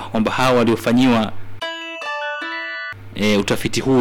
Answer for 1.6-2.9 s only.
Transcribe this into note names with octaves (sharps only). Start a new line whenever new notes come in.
E4 F#7
E7
D5 A5 D6
F#6
E4 A6
B6
A6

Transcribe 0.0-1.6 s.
kwamba hawa waliofanyiwa